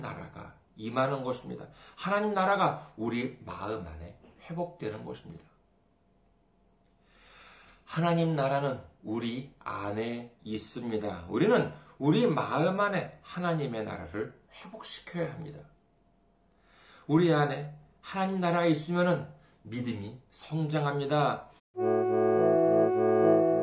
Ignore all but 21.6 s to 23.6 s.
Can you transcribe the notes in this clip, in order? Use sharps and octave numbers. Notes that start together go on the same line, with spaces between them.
A2 F#4
A2
E3
A2
A2
E3
A2